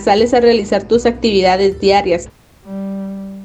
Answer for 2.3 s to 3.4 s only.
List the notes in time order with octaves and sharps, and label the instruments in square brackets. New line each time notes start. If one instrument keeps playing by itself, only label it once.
[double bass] G3